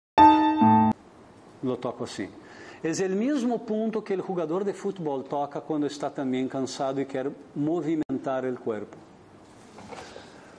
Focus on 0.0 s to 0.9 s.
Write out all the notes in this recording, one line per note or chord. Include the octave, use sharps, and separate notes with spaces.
D#4 A5
A2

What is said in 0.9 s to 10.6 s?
lo toco assim. É o mesmo ponto que o jogador de futebol toca quando está também cansado e quer movimentar o corpo.